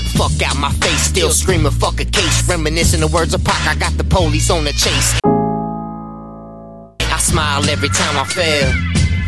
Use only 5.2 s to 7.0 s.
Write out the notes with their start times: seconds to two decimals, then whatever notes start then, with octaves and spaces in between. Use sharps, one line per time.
5.24 A1 G#4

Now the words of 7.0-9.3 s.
I smile every time I fail.